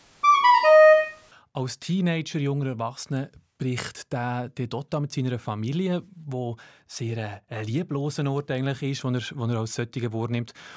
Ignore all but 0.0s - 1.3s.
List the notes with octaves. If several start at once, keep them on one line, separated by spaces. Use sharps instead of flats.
D6
C#6
B5
A#5
D#5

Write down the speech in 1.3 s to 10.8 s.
als Teenager, junger Erwachsener, bricht der, der dort mit seiner Familie, wo sehr ein, liebloser Ort eigentlich ist, wo er, wo er als solche wahrnimmt,